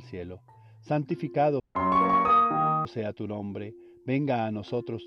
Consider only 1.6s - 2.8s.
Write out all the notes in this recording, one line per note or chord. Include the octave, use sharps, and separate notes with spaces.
F#2 C6
C#6
A#3
C#6
A#3 D#6
D#3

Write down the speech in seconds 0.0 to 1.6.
cielo, santificado